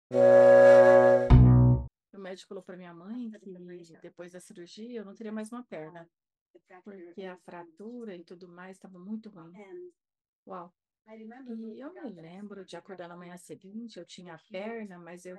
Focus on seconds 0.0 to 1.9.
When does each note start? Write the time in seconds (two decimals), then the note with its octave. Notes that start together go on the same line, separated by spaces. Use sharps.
0.13 B2 C#5
1.30 B1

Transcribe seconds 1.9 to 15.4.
O médico falou para minha mãe que depois da cirurgia eu não teria mais uma perna, porque a fratura e tudo mais estava muito ruim. Uau! E eu me lembro de acordar na manhã seguinte, eu tinha a perna, mas eu